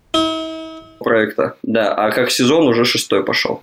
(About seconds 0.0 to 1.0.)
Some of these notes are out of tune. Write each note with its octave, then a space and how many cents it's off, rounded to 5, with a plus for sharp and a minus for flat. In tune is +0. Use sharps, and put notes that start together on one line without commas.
E4 -45